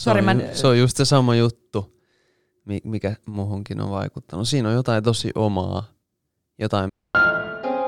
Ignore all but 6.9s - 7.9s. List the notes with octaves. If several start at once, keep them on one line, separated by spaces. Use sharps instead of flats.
A3 F6
C4 C#4 G#4